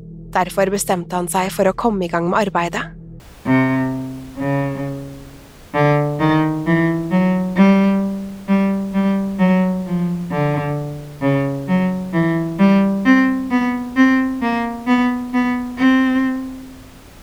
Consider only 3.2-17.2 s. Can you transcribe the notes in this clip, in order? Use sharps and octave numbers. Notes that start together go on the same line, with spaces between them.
C3
C#3
D3
D#3
E3
F#3
G3
G3
G3
F#3
F3
D3
C#3
F#3
E3
G3
C4
B3
C4
A#3
B3
B3
C4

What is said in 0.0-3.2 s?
Derfor bestemte han seg for å komme i gang med arbeidet.